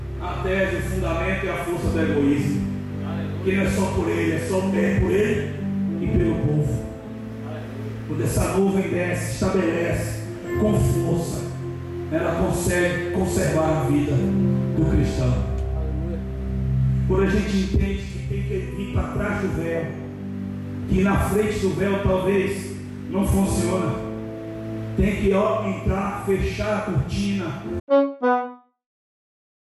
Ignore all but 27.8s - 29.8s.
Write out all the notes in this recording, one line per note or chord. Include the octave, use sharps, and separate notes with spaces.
C#4
B3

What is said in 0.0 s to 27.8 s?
a tese, o fundamento e a força do egoísmo. Que Aleluia. não é só por ele, é só por ele e pelo povo. Aleluia. Quando essa nuvem desce, estabelece com força, ela consegue conservar a vida do cristão. Aleluia. Quando a gente entende que tem que vir para trás do véu, que na frente do véu talvez não funciona. Tem que ó, entrar, fechar a cortina